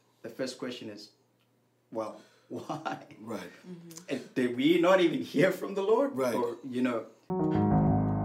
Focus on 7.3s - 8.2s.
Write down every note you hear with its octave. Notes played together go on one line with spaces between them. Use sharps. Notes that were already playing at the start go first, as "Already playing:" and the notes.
Already playing: F#3
D#3
G#2
G#1
G#1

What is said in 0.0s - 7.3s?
the first question is, well, why? Right. Mm-hmm. And did we not even hear from the Lord? Right. Or you know,